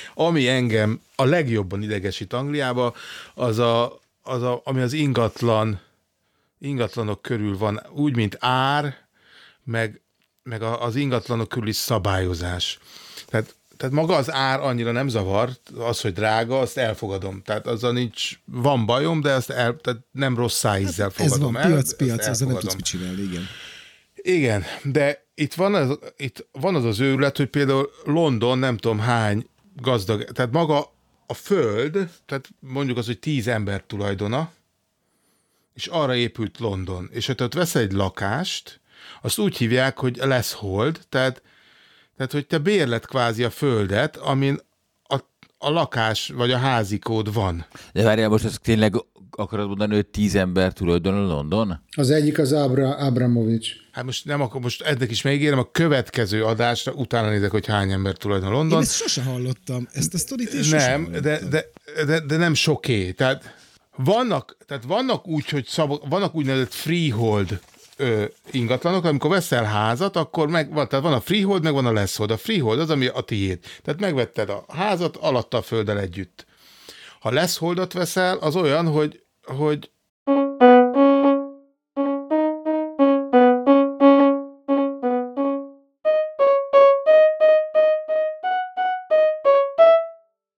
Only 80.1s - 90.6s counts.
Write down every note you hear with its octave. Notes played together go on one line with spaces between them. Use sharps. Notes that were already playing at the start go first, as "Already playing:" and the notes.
C#4
B3
C#4
C#4
D#4
D#4
C#4
B3
C#4
C#4
C#4
B3
C#4
D#5
C#5
C#5
D#5
D#5
D#5
D#5
F#5
F#5
D#5
C#5
E5